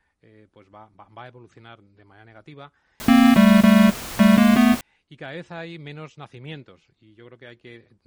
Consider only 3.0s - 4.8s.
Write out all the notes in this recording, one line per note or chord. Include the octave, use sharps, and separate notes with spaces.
A#3 C4
G3 A3
G3 A3
G3 A3
G#3 A#3
A3 B3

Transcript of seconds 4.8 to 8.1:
y cada vez hay menos nacimientos y yo creo que hay que